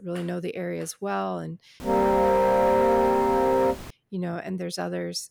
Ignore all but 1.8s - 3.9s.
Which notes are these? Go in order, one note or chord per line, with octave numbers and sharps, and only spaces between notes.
G3 A#3 C4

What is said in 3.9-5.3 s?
you know, and there's others.